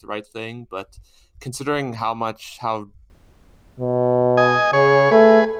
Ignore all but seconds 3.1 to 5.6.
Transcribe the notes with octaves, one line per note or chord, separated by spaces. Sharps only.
B2
D#5 G#5
C#3 G#4 C#5
A3 G#4 B4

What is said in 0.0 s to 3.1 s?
the right thing. But considering how much, how